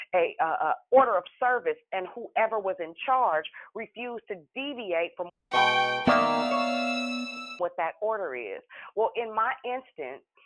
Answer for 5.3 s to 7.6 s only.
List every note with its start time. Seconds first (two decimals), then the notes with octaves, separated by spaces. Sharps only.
5.54 B2 G#3 G5 C#6
6.07 D#3 A#3 B3 D5 E5 F5 E6
6.51 C#5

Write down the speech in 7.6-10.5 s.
what that order is. Well, in my instance,